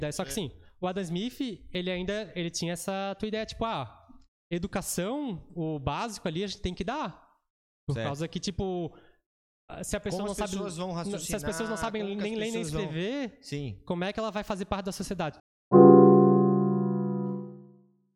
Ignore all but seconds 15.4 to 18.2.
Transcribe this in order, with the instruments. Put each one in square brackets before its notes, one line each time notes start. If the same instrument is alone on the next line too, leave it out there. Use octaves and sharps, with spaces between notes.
[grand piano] C#3 G3 F4 F#4 G#4 B4